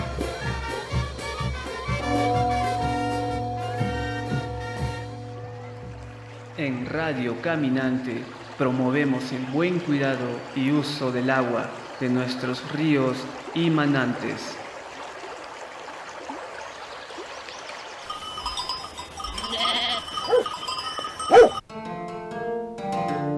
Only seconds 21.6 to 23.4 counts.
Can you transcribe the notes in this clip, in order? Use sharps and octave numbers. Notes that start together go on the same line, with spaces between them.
A3
F3
A3
A#3
G3
F3
D3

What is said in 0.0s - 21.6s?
En Radio Caminante promovemos el buen cuidado y uso del agua de nuestros ríos y manantes.